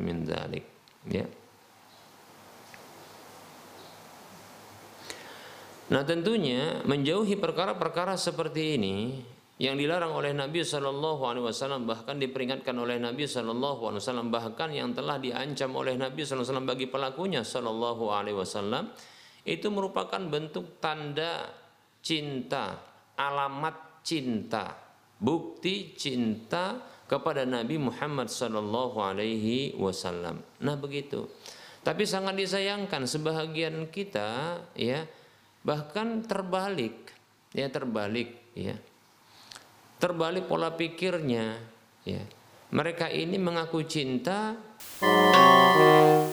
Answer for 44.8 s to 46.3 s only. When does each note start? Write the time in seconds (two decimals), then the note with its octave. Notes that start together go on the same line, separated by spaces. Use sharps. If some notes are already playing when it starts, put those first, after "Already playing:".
45.02 G#2 F#3 D5 B5 C6
45.33 C3 C#5
45.75 D#3 F#4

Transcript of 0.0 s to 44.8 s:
min dzalik. Ya. Nah tentunya menjauhi perkara-perkara seperti ini yang dilarang oleh Nabi Shallallahu Alaihi Wasallam bahkan diperingatkan oleh Nabi Shallallahu Alaihi Wasallam bahkan yang telah diancam oleh Nabi Shallallahu Alaihi Wasallam bagi pelakunya Shallallahu Alaihi Wasallam itu merupakan bentuk tanda cinta alamat cinta bukti cinta kepada Nabi Muhammad Shallallahu Alaihi Wasallam. Nah begitu. Tapi sangat disayangkan sebahagian kita ya bahkan terbalik ya terbalik ya. Terbalik pola pikirnya ya. Mereka ini mengaku cinta